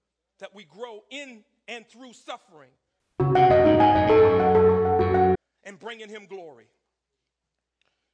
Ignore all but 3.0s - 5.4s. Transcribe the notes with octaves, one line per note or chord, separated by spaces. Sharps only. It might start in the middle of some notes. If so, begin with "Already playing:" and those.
C#3 F#4
C3 F#5
F#2 D#5
G#2 D#4
G#2 G#5
F#2 D#5
G#2 A4
F#2
C#6
F#5
A4
C#6
F#5
F#2 F#4
F#5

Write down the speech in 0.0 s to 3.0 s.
that we grow in and through suffering